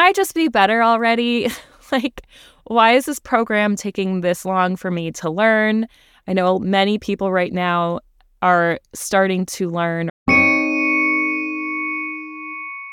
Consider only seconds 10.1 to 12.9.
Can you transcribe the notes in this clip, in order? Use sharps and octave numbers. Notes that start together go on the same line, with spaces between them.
C4 D#4 A4 C#5 C#6 C#7 D#7